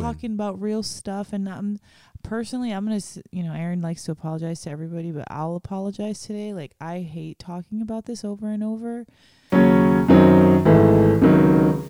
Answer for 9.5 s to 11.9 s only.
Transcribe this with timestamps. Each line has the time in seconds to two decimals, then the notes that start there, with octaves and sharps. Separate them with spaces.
9.52 D#2 C#3 F#3 C#4
10.08 F#2 D#3 F#3 C4 D#4
10.65 G#1 G#2 E3 A3
11.22 C#2 C3 D#3 F#3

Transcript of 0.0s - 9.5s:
talking about real stuff and I'm personally I'm gonna you know Aaron likes to apologize to everybody but I'll apologize today like I hate talking about this over and over